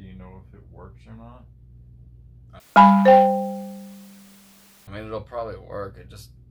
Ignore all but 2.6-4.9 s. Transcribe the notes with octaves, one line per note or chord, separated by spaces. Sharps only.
G3 G#5 B5
C5 G5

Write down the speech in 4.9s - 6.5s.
mean, it'll probably work. It just